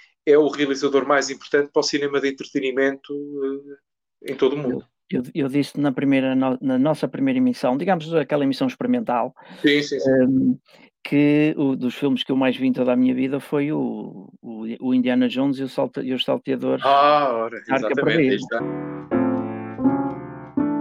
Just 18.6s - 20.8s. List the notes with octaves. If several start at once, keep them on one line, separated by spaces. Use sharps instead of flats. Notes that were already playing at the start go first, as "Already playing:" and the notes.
Already playing: D2 D3 F#3 B3 E4
A2 F3 A3 C4 C#4 F4
C4
D2 C3 F3 C#4
E3 A3 D4